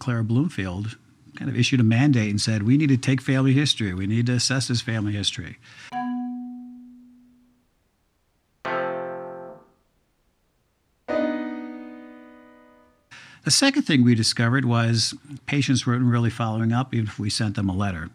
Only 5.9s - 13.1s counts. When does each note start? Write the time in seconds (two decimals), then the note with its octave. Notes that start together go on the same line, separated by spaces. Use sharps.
5.92 B3 F#5 G#6
8.65 C3 F3 A3
11.08 B3 D4 D#4 D5 D#5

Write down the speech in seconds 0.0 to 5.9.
Clara Bloomfield, kind of issued a mandate and said, we need to take family history. We need to assess this family history.